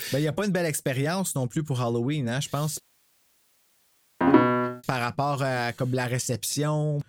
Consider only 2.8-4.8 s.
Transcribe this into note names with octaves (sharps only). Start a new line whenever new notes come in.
F2
C#3
B2